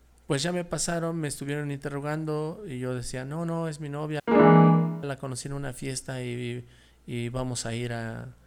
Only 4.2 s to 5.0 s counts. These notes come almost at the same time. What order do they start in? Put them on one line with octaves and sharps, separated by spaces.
A#3 G#3 D4 E3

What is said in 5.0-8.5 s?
la conocí en una fiesta y, vamos a ir a,